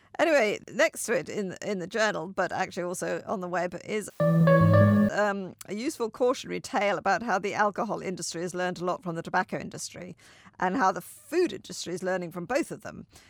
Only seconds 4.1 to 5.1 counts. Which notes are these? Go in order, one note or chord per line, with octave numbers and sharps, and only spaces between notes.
E3 D5
E3
C#5
G#2
D5
G#3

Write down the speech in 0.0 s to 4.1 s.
Anyway, next to it in in the journal, but actually also on the web, is